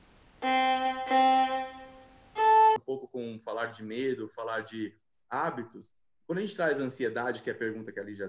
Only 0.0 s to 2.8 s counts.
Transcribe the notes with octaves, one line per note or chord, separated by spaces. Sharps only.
C4
C4
A4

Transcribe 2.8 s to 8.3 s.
um pouco com falar de medo, falar de hábitos, quando a gente traz ansiedade, que é a pergunta que a Lígia